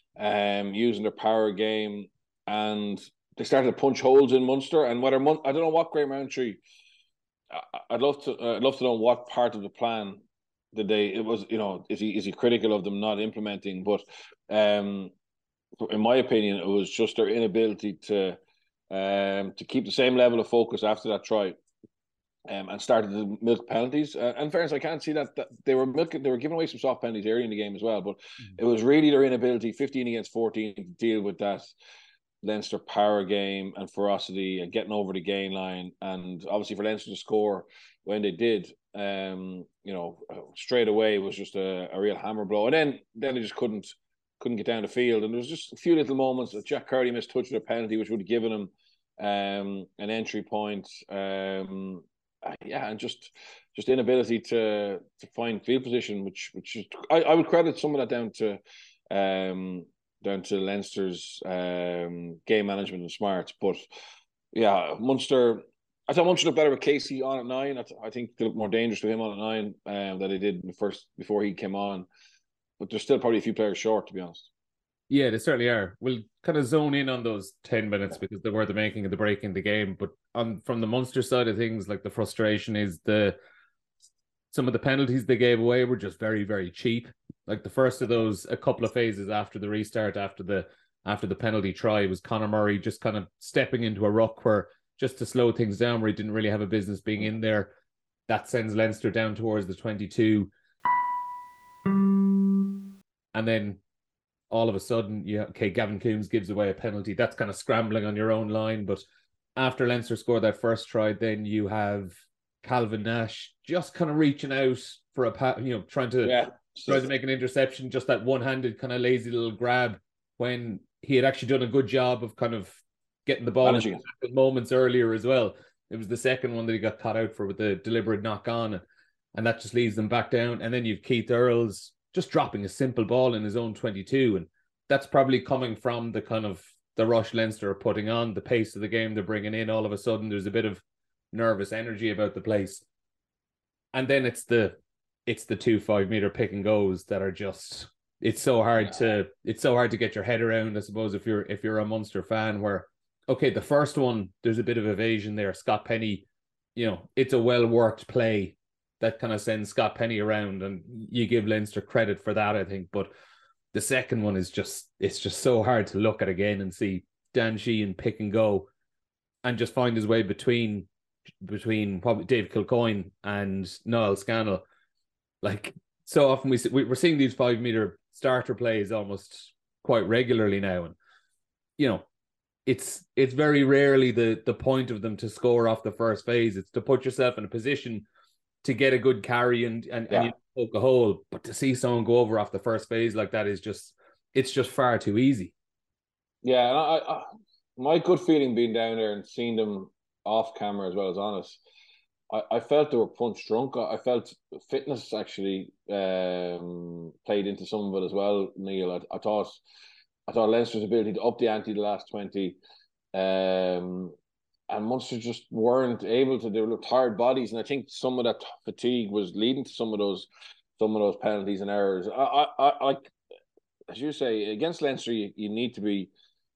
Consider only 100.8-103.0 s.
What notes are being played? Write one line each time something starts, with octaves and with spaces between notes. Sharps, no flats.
B5
G3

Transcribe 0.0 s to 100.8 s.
um, using their power game, and they started to punch holes in Munster. And whether Mun- I don't know what Graham Rowntree, I'd love to uh, I'd love to know what part of the plan did they it was you know is he is he critical of them not implementing? But um, in my opinion, it was just their inability to um to keep the same level of focus after that try um, and started to milk penalties. Uh, and fairness, I can't see that, that they were milking, they were giving away some soft penalties early in the game as well. But mm-hmm. it was really their inability, fifteen against fourteen, to deal with that Leinster power game and ferocity and getting over the gain line. And obviously for Leinster to score when they did, um, you know, straight away was just a, a real hammer blow. And then then they just couldn't couldn't get down the field. And there was just a few little moments that Jack Carty missed touch with a penalty, which would have given him um, an entry point. Um, uh, yeah, and just just inability to to find field position, which which is, I, I would credit some of that down to um, down to Leinster's um, game management and smarts. But yeah, Munster. I thought Munster looked better with Casey on at nine. I, th- I think they looked more dangerous with him on at nine um, than they did first before he came on. But there's still probably a few players short, to be honest. Yeah, they certainly are. We'll kind of zone in on those ten minutes because they were the making of the break in the game. But on from the Munster side of things, like the frustration is the some of the penalties they gave away were just very, very cheap. Like the first of those, a couple of phases after the restart, after the after the penalty try, was Conor Murray just kind of stepping into a ruck where just to slow things down, where he didn't really have a business being in there. That sends Leinster down towards the twenty-two,